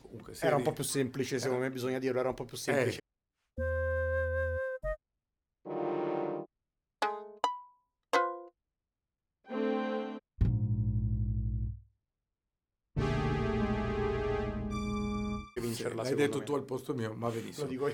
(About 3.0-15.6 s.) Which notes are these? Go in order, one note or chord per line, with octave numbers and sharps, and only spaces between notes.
E2 C5
F#1 D#5
D3 D#3 F#3 G3 F4
G#3 A3
B5
F4 B4 C5
D3 A3 C4 G5
A#1 G#2
F1 B1 A#2 D3 A3 G4 G#4
G#3
D6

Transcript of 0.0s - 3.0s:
comunque Era un po' più semplice, secondo me bisogna dirlo, era un po' più semplice